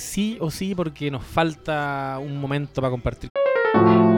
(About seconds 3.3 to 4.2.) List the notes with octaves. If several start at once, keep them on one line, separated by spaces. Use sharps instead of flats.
C#5
C5
A#4
A4
A2 F3 A3 F#4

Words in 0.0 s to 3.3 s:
sí o sí porque nos falta un momento para compartir